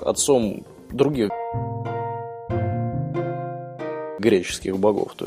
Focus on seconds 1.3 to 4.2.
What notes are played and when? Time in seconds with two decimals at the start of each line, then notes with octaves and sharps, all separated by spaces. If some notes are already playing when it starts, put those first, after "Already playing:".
Already playing: A#4 F5 A#5
1.54 A2 C3
1.85 A#4 F5 A#5
2.49 G2 A#2 F4 C5 F5
2.71 A#2 D3
2.93 C3 D#3
3.14 F4 C5 F5
3.79 D#4 G4 A#4 D#5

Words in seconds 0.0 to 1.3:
отцом других